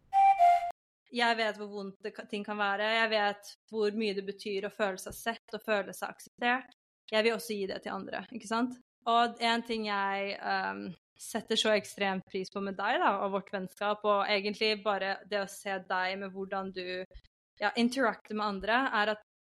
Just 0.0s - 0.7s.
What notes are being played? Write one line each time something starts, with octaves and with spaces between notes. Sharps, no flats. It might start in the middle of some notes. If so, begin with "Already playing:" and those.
G5
F5